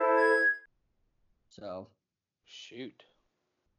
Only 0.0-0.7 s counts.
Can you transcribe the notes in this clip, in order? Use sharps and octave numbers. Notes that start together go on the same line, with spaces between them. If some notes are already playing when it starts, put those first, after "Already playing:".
Already playing: E4 A4 C5
G#6